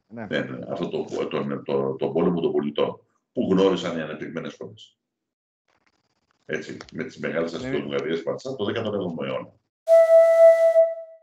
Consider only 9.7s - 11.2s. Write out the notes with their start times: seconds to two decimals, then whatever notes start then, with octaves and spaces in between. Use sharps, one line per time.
9.89 E5